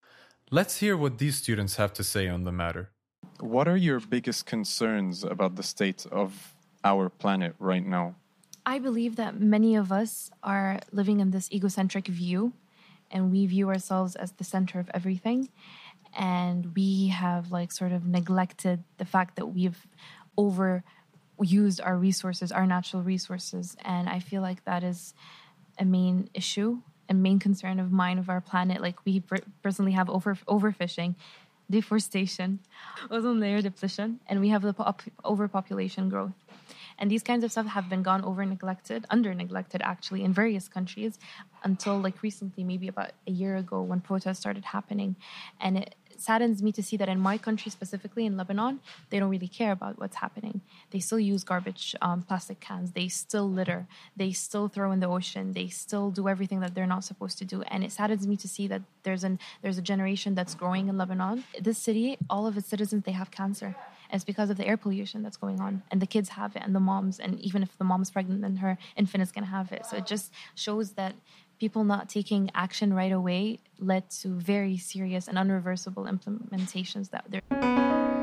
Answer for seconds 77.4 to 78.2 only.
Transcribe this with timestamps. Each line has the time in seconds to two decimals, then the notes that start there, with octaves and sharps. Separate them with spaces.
77.51 C#4
77.62 B3
77.76 C#4
77.90 D#4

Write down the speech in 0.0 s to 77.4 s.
Let's hear what these students have to say on the matter. What are your biggest concerns about the state of our planet right now? I believe that many of us are living in this egocentric view and we view ourselves as the center of everything. And we have like sort of neglected the fact that we've overused our resources, our natural resources. And I feel like that is a main issue, a main concern of mine of our planet. Like we personally have over overfishing, deforestation, ozone layer depletion, and we have the pop- overpopulation growth. And these kinds of stuff have been gone over neglected, under neglected actually in various countries until like recently, maybe about a year ago when protests started happening. And it saddens me to see that in my country, specifically in Lebanon, they don't really care about what's happening. They still use garbage, um, plastic cans. They still litter. They still throw in the ocean. They still do everything that they're not supposed to do. And it saddens me to see that there's an there's a generation that's growing in Lebanon. This city, all of its citizens, they have cancer. And it's because of the air pollution that's going on. And the kids have it, and the moms, and even if the mom's pregnant, then her infant is going to have it. So it just shows that people not taking action right away led to very serious and unreversible implementations that there